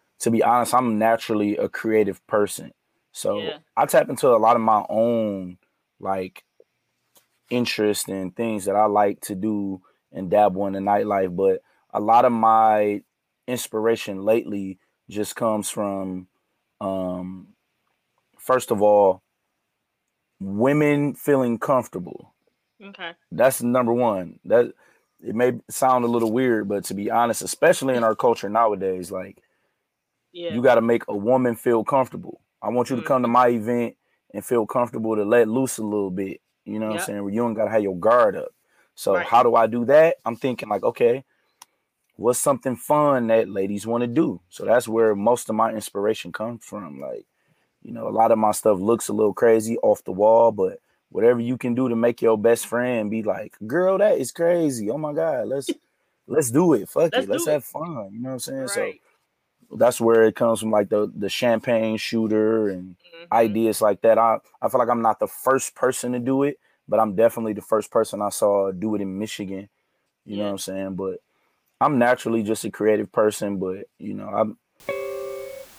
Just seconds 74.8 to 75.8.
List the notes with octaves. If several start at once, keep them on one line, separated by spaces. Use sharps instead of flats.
G4 C5 C#5